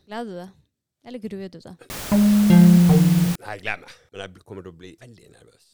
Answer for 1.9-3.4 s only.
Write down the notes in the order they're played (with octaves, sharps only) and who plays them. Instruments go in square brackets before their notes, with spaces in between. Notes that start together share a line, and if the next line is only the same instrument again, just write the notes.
[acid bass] G#3
[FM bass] F3
[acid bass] D#3